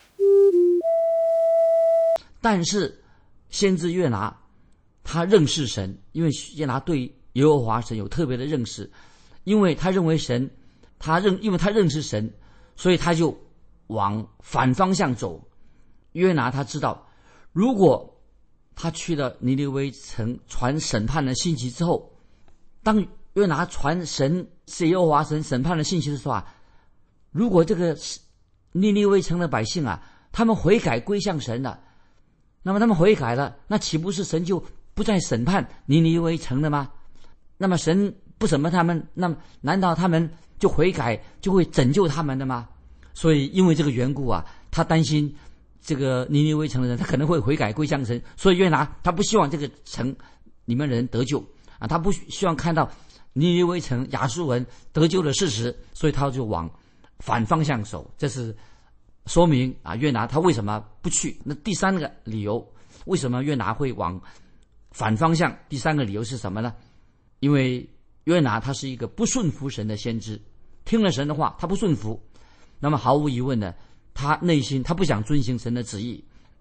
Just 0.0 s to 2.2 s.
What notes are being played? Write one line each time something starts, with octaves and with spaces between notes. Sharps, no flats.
G4
F4
E5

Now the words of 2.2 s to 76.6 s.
但是先知约拿他认识神，因为约拿对耶和华神有特别的认识，因为他认为神，他认因为他认识神，所以他就往反方向走。约拿他知道，如果他去了尼尼微城传审判的信息之后，当约拿传神是耶和华神审判的信息的时候啊，如果这个尼尼微城的百姓啊，他们悔改归向神了，那么他们悔改了，那岂不是神就不再审判尼尼微城了吗？那么神不审判他们，那么难道他们就悔改就会拯救他们的吗？所以因为这个缘故啊，他担心这个尼尼微城的人他可能会悔改归向神，所以约拿他不希望这个城里面的人得救啊，他不希望看到尼尼微城亚述人得救的事实，所以他就往反方向走。这是说明啊，约拿他为什么不去？那第三个理由，为什么约拿会往反方向？第三个理由是什么呢？因为约拿他是一个不顺服神的先知，听了神的话他不顺服，那么毫无疑问的，他内心他不想遵行神的旨意。